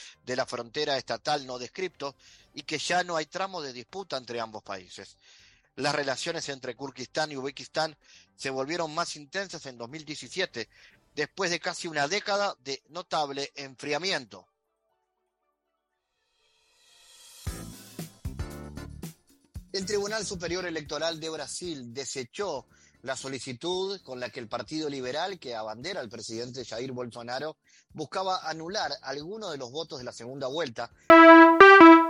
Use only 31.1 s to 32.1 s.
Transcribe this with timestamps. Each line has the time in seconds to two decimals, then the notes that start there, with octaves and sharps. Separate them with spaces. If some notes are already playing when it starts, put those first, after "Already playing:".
Already playing: E4
31.60 G4
31.80 E4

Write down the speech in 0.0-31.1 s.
de la frontera estatal no descripto y que ya no hay tramo de disputa entre ambos países. Las relaciones entre Kirguistán y Uzbekistán se volvieron más intensas en 2017, después de casi una década de notable enfriamiento. El Tribunal Superior Electoral de Brasil desechó la solicitud con la que el Partido Liberal, que abandera al presidente Jair Bolsonaro, buscaba anular algunos de los votos de la segunda vuelta,